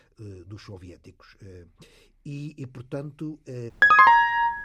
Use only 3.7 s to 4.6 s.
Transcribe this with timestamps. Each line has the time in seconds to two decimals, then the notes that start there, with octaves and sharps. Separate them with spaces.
3.82 G#6
3.90 D#6
3.99 C6
4.07 A#5